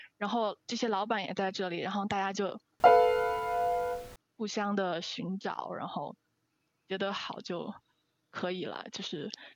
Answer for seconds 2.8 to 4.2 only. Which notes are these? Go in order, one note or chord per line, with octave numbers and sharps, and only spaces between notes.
A4 B4 F5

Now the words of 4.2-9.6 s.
互相的寻找，然后觉得好就可以了，就是